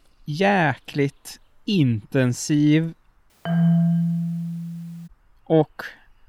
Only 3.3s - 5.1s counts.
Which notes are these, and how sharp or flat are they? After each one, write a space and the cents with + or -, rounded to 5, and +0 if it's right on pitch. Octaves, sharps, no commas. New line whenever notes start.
E3 +40